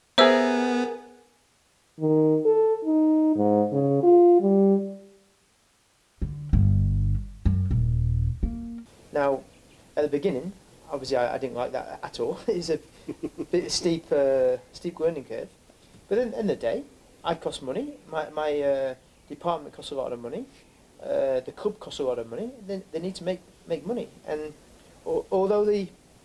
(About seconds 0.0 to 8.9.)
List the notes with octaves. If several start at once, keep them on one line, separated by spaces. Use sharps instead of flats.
B3 G#4 A#4 C5 E5 E6
D#3
A4
D#4
G#2
C#3
F4
G3
D3
G1 D3
F#2
D#1
A#3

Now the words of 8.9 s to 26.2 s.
Now, at the beginning, obviously I, I didn't like that at all. it's a bit steep, uh, steep learning curve. But then, at the end of the day, I cost money. My, my uh, department costs a lot of money. Uh, the club costs a lot of money. They, they need to make, make money. And al- although the,